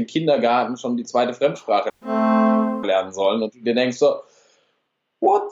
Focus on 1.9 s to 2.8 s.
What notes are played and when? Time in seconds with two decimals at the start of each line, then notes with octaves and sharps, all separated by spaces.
2.04 A3 C4